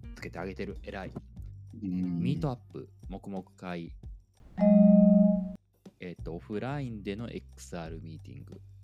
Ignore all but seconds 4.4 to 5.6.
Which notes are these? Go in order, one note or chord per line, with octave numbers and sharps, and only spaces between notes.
F#3 G#3 D#5